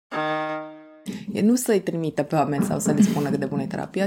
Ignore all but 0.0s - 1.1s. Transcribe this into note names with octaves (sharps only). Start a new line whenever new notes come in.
D#3